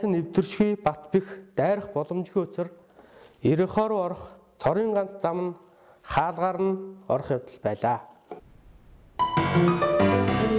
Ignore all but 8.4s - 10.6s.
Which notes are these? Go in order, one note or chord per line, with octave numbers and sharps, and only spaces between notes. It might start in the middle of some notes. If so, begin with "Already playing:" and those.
B5
F#1
F3
D#6
D5
G2
B3
C2
A3